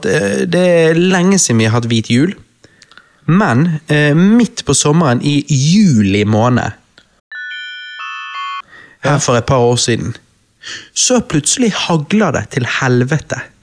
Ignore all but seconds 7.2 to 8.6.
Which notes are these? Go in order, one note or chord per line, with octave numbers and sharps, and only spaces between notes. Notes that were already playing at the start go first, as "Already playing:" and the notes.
F#6 A6
C#7 D7 G7
C#6 D#6 E6 E7
C#6 C7 G7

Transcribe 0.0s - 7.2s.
Eh, Det er lenge siden vi har hatt hvit jul. Men eh, midt på sommeren, i juli måned,